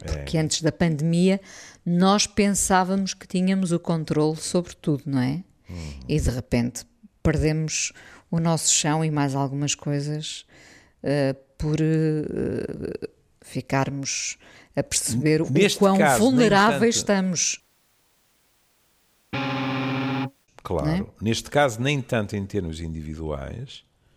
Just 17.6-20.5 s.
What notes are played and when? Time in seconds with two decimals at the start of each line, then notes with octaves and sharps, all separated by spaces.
19.34 C3 C#4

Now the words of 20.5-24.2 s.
É? Claro, é? neste caso nem tanto em termos individuais,